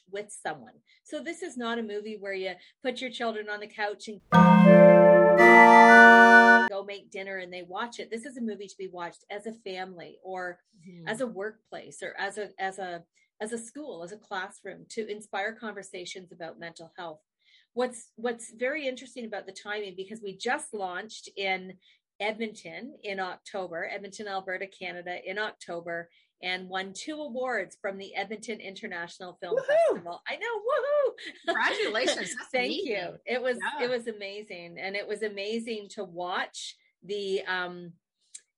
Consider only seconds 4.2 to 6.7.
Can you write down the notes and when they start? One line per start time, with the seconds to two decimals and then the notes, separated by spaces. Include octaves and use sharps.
4.32 F3 G#3 C5 A#5
4.64 F4 A4 D5
5.38 A#3 F4 D5 A5 A#5 D#6 B6
5.88 F#4 F#6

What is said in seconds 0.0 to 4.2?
with someone. So this is not a movie where you put your children on the couch and